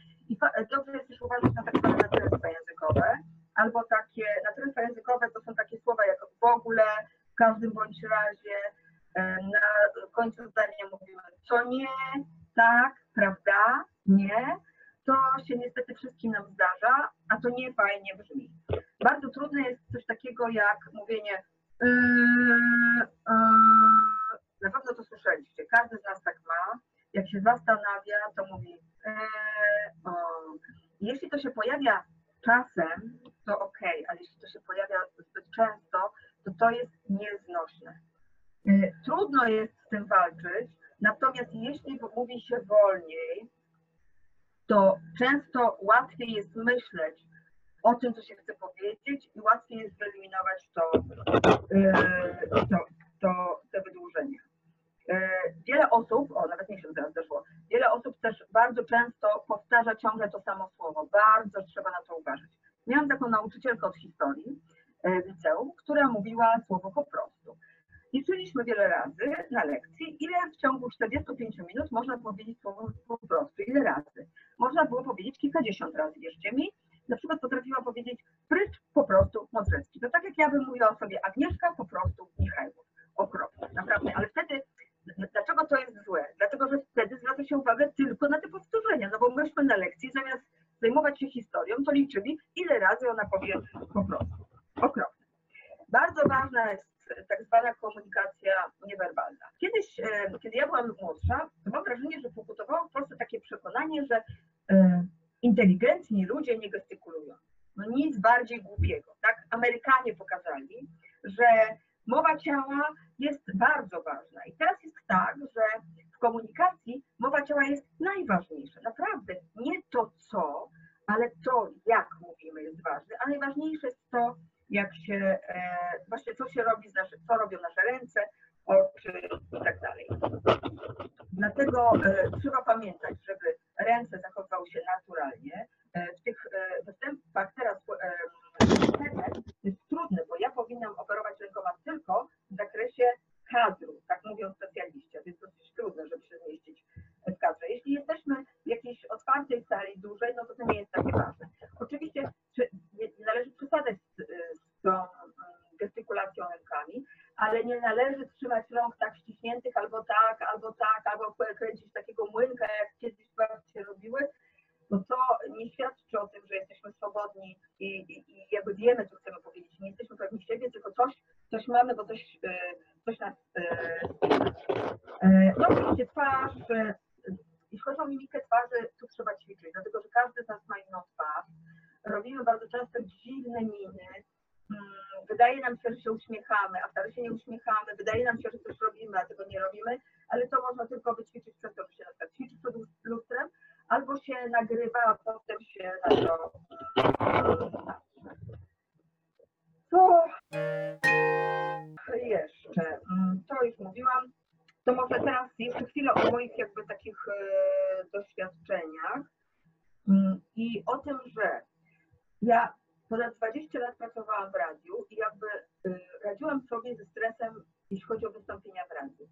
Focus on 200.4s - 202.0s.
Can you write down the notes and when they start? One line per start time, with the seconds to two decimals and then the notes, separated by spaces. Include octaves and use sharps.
200.53 D#3 D5 G#5
201.04 D#3 D#4 F#4 C5 G#5 C6 A#6 D#7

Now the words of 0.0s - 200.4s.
I fa dobrze jest też uważać na tak zwane natręstwa językowe, albo takie natręstwa językowe to są takie słowa jak w ogóle, w każdym bądź razie, e, na końcu zdania mówimy co nie, tak, prawda, nie, to się niestety wszystkim nam zdarza, a to nie fajnie brzmi. Bardzo trudne jest coś takiego jak mówienie Yy, yy, na pewno to słyszeliście, każdy z nas tak ma. Jak się zastanawia, to mówi, yy, jeśli to się pojawia czasem, to ok, ale jeśli to się pojawia zbyt często, to to jest nieznośne. Trudno jest z tym walczyć, natomiast jeśli mówi się wolniej, to często łatwiej jest myśleć o tym, co się chce powiedzieć i łatwiej jest wyeliminować to, e, to, to, te wydłużenia. E, wiele osób, o nawet mi się teraz zdarzyło, wiele osób też bardzo często powtarza ciągle to samo słowo. Bardzo trzeba na to uważać. Miałam taką nauczycielkę od historii e, w liceum, która mówiła słowo po prostu. Liczyliśmy wiele razy na lekcji, ile w ciągu 45 minut można powiedzieć słowo po prostu, ile razy. Można było powiedzieć kilkadziesiąt razy, wierzcie mi, na przykład potrafiła powiedzieć prycz po prostu Modrzewski. To tak jak ja bym mówiła o sobie Agnieszka, po prostu Michajłów. Okropnie, naprawdę. Ale wtedy, dlaczego to jest złe? Dlatego, że wtedy zwraca się uwagę tylko na te powtórzenia, no bo myśmy na lekcji zamiast zajmować się historią, to liczyli, ile razy ona powie po prostu. Okropne. Bardzo ważna jest tak zwana komunikacja niewerbalna. Kiedyś, e, kiedy ja byłam młodsza, mam wrażenie, że pokutowało w Polsce takie przekonanie, że e, inteligentni ludzie nie gestykulują. No nic bardziej głupiego, tak? Amerykanie pokazali, że mowa ciała jest bardzo ważna. I teraz jest tak, że w komunikacji mowa ciała jest najważniejsza. Naprawdę nie to co, ale to jak mówimy jest ważne, a najważniejsze jest to, jak się, e, właśnie co się robi, z nasze, co robią nasze ręce, oczy i tak dalej. Dlatego e, trzeba pamiętać, żeby ręce zachowywały się naturalnie. E, w tych e, występach teraz jest trudny, bo ja powinnam operować rękoma tylko w zakresie kadru, tak mówią specjaliści, więc dosyć trudne, żeby się zmieścić w kadrze. Jeśli jesteśmy w jakiejś otwartej sali dłużej, no to to nie jest takie ważne. Oczywiście należy przesadzać z, tą mm, gestykulacją rękami, ale nie należy trzymać rąk tak ściśniętych albo tak, albo tak, albo kręcić takiego młynka, jak robiły, to to nie świadczy o tym, że jesteśmy swobodni i, i, i jakby wiemy, co chcemy powiedzieć. Nie jesteśmy pewni siebie, tylko coś, coś mamy, bo coś, e, coś nas. No oczywiście twarz, jeśli chodzi o mimikę twarzy, tu trzeba ćwiczyć, dlatego że każdy z nas ma inną twarz. Robimy bardzo często dziwne miny. Mm, wydaje nam się, że się uśmiechamy, a wcale się nie uśmiechamy. Wydaje nam się, że coś robimy, a tego nie robimy, ale to można tylko wyćwiczyć przez to, że się na przykład ćwiczy przed lustrem, albo się nagrywa, a potem się na to Co